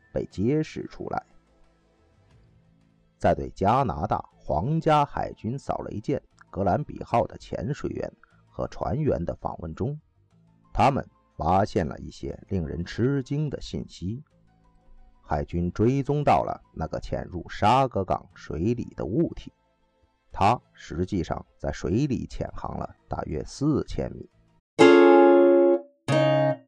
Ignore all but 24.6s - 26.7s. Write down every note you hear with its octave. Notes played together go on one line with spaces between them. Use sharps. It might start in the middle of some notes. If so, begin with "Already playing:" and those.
C#4 F4 G#4 A4 C#5
C#3 D#4